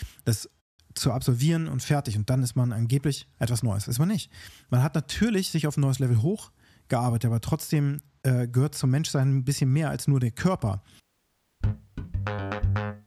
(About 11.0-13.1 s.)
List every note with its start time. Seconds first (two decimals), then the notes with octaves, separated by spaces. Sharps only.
11.64 G#2
11.98 F2
12.14 G2
12.26 G#2
12.38 G2
12.51 G#2
12.63 G2
12.76 G#2